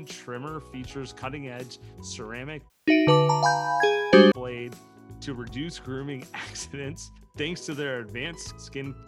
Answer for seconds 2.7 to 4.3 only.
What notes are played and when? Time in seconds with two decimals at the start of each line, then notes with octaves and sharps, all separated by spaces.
2.88 D#4 F#4 E5 D7
3.07 D3 B4 A5 D6
3.29 A5 A#5
3.43 F5 G#5 B5 G6
3.80 G#4 G#5 G#6
4.13 G3 G#3 D4 F#4 G4 C5